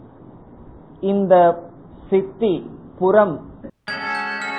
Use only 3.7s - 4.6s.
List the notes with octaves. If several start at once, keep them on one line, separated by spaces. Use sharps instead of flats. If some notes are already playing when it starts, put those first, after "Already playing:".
G#3 C#4 F#4 A4 G#6
G6
G#3 C#4 F#4 A4 F6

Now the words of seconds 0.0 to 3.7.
இந்த சித்தி புறம்